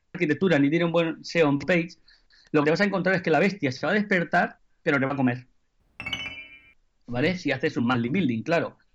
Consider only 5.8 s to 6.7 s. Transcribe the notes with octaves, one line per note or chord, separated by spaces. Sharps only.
E7
C#7
F#7
E7
D7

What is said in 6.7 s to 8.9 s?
¿vale? Si haces un mal link building, claro.